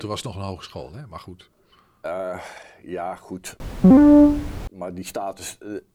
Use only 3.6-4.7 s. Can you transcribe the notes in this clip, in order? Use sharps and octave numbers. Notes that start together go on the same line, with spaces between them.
F#3
C4
D4